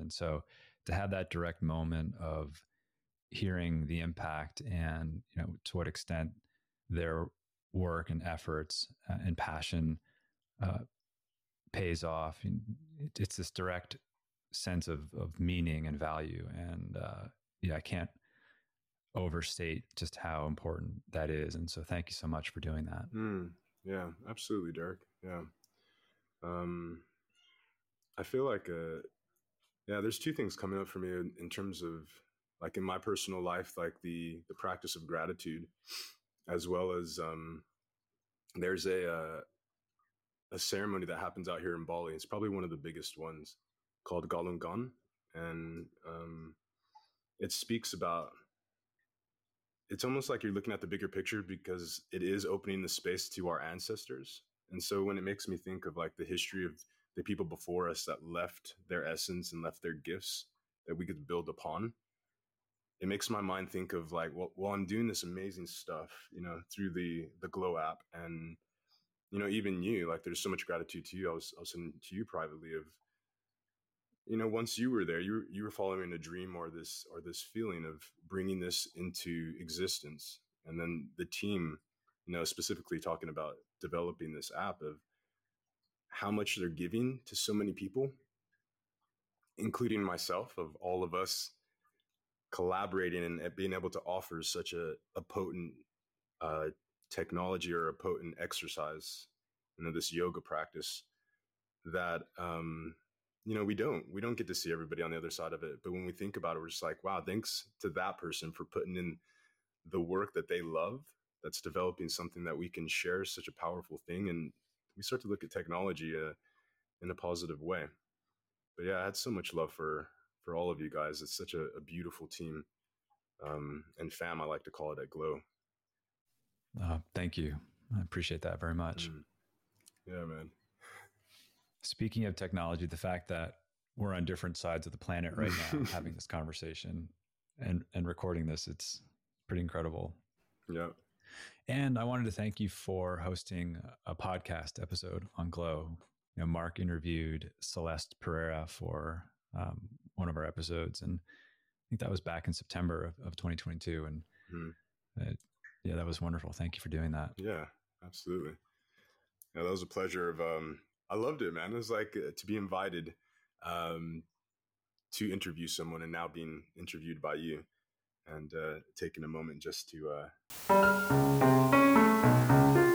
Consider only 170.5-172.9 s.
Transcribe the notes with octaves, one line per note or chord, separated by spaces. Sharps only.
G3
F6
C#2
C3
C#4
A3
B1
C#2
F4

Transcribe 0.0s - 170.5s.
And so to have that direct moment of hearing the impact and, you know, to what extent their work and efforts uh, and passion uh, pays off, it's this direct sense of, of meaning and value. And, uh, yeah, I can't overstate just how important that is. And so thank you so much for doing that. Mm, yeah, absolutely, Derik. Yeah. Um, I feel like, uh, yeah, there's two things coming up for me in, in terms of like in my personal life, like the, the practice of gratitude, as well as, um, there's a, uh, a ceremony that happens out here in Bali. It's probably one of the biggest ones called Galungan. And, um, it speaks about it's almost like you're looking at the bigger picture because it is opening the space to our ancestors. And so when it makes me think of like the history of the people before us that left their essence and left their gifts that we could build upon, it makes my mind think of like, well, well, I'm doing this amazing stuff, you know, through the the Glo app, and you know, even you, like, there's so much gratitude to you. I was I was to you privately of you know once you were there you you were following a dream or this or this feeling of bringing this into existence and then the team you know specifically talking about developing this app of how much they're giving to so many people including myself of all of us collaborating and being able to offer such a, a potent uh, technology or a potent exercise you know this yoga practice that um, you know we don't we don't get to see everybody on the other side of it. But when we think about it we're just like wow thanks to that person for putting in the work that they love that's developing something that we can share such a powerful thing and we start to look at technology uh, in a positive way but yeah i had so much love for for all of you guys it's such a, a beautiful team um, and fam i like to call it at Glo uh, thank you i appreciate that very much mm. yeah man Speaking of technology, the fact that we're on different sides of the planet right now having this conversation and and recording this, it's pretty incredible. Yeah. And I wanted to thank you for hosting a podcast episode on Glo. You know, Marc interviewed Celest Pereira for um, one of our episodes, and I think that was back in September of, of 2022. And mm-hmm. it, yeah, that was wonderful. Thank you for doing that. Yeah, absolutely. Yeah, that was a pleasure of um, I loved it, man. It was like uh, to be invited um, to interview someone and now being interviewed by you and uh, taking a moment just to, uh,